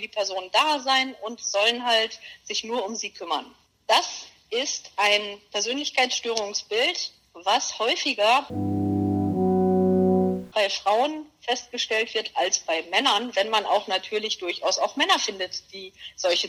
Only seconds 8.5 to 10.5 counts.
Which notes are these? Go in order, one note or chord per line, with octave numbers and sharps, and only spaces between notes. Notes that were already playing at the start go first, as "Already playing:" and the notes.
Already playing: G2 E3 B3
F#2 F#3 B3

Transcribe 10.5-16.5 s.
bei Frauen festgestellt wird als bei Männern, wenn man auch natürlich durchaus auch Männer findet, die solche